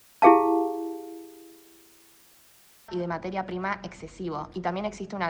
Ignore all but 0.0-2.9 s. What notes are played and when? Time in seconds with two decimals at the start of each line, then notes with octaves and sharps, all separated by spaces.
0.22 E4 G4 G#4 F5 A5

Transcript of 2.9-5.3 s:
y de materia prima excesivo y también existe una